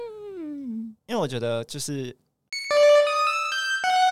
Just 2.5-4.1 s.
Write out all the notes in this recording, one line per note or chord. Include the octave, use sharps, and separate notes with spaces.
C#7
D5
D#6
E6
G6
F#5